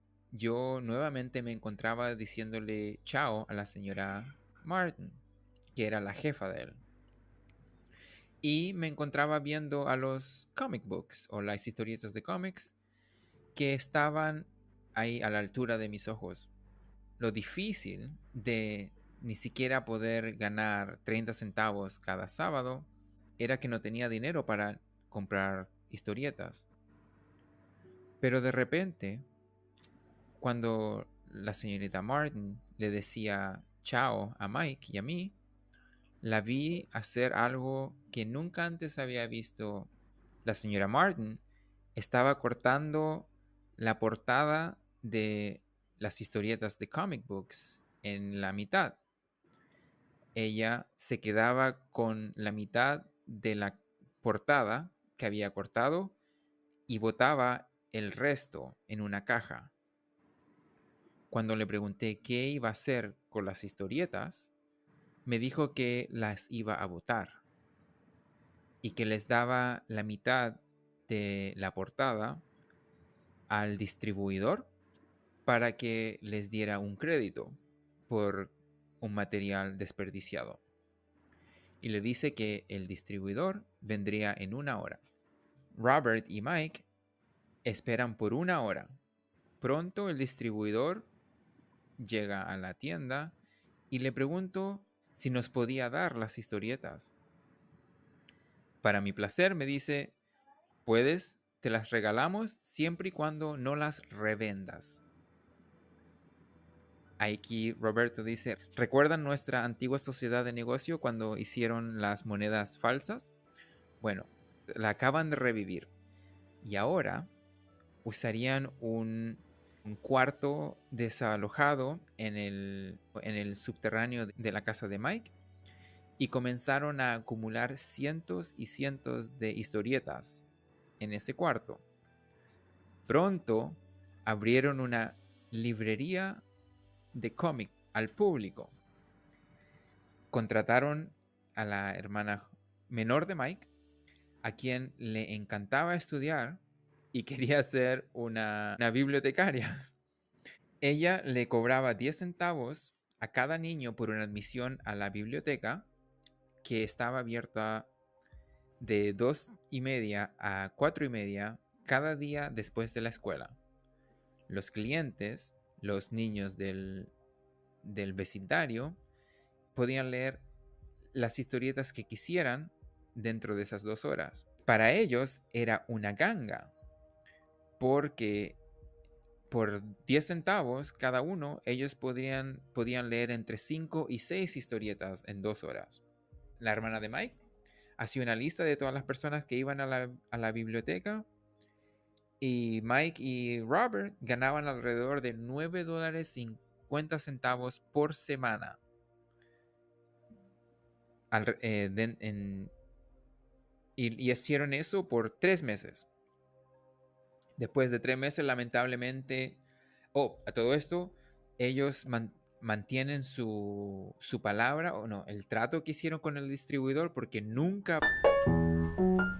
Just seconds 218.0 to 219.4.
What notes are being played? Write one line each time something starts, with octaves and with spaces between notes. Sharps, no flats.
A6
C#5
E2
F#3
F6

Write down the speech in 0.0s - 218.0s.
yo nuevamente me encontraba diciéndole chao a la señora Martin, que era la jefa de él. Y me encontraba viendo a los comic books o las historietas de cómics que estaban ahí a la altura de mis ojos. Lo difícil de ni siquiera poder ganar 30 centavos cada sábado era que no tenía dinero para comprar historietas. Pero de repente, cuando la señorita Martin le decía chao a Mike y a mí, la vi hacer algo que nunca antes había visto. La señora Martin estaba cortando la portada de las historietas de comic books en la mitad. Ella se quedaba con la mitad de la portada que había cortado y botaba el resto en una caja. Cuando le pregunté qué iba a hacer con las historietas, me dijo que las iba a botar y que les daba la mitad de la portada al distribuidor para que les diera un crédito por un material desperdiciado. Y le dice que el distribuidor vendría en una hora. Robert y Mike esperan por una hora. Pronto el distribuidor llega a la tienda y le pregunto si nos podía dar las historietas. Para mi placer me dice, puedes, te las regalamos siempre y cuando no las revendas. Aquí Roberto dice, ¿recuerdan nuestra antigua sociedad de negocio cuando hicieron las monedas falsas? Bueno, la acaban de revivir. Y ahora usarían un, cuarto desalojado en el, en el subterráneo de la casa de Mike y comenzaron a acumular cientos y cientos de historietas en ese cuarto. Pronto abrieron una librería de cómic al público. Contrataron a la hermana menor de Mike, a quien le encantaba estudiar y quería ser una, bibliotecaria. Ella le cobraba 10 centavos a cada niño por una admisión a la biblioteca que estaba abierta de 2 y media a 4 y media cada día después de la escuela. Los clientes los niños del, vecindario podían leer las historietas que quisieran dentro de esas dos horas. Para ellos era una ganga, porque por 10 centavos cada uno, ellos podían, podían leer entre 5 y 6 historietas en dos horas. La hermana de Mike hacía una lista de todas las personas que iban a la, biblioteca y Mike y Robert ganaban alrededor de 9 dólares 50 centavos por semana. Eh, y, hicieron eso por tres meses. Después de tres meses, lamentablemente, oh, a todo esto, ellos mantienen su, su, palabra, o no, el trato que hicieron con el distribuidor, porque nunca